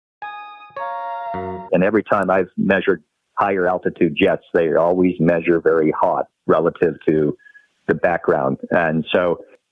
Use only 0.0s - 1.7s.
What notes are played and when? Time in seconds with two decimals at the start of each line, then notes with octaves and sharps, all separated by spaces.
0.22 G#5 D#6
0.77 C#5 F5 A#5
1.34 F#2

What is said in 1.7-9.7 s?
And every time I've measured higher altitude jets, they always measure very hot relative to the background. And so